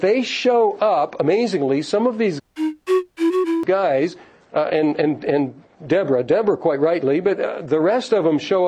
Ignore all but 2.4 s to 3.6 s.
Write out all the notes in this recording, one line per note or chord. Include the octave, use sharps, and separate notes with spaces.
D#4
F#4
E4
F#4
E4